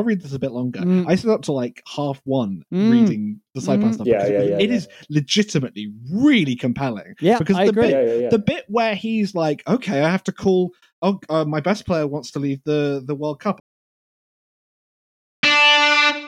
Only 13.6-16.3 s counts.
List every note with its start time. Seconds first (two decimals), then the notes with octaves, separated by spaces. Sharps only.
15.44 D4